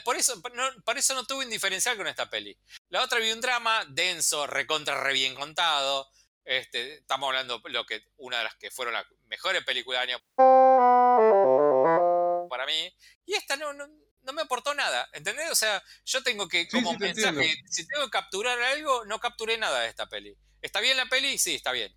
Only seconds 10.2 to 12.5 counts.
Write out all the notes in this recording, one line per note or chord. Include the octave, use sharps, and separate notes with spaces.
C4
B3
A3
G3
C3
D3
C3
E3
F3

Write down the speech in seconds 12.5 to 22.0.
para mí. Y esta no, no, no me aportó nada. ¿Entendés? O sea, yo tengo que, como sí, entiendo. si tengo que capturar algo, no capturé nada de esta peli. ¿Está bien la peli? Sí, está bien.